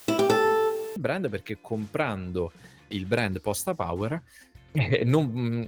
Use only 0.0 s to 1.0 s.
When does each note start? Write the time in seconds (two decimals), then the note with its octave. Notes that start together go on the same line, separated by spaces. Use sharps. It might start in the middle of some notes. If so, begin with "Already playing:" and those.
0.08 E4
0.19 G4
0.30 A4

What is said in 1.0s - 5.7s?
brand perché comprando il brand Posta Power eh, non,